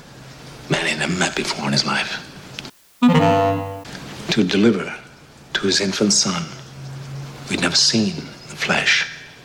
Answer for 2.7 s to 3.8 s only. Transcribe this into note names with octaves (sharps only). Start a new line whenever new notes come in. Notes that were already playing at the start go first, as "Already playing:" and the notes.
B3
F3
D#3
G2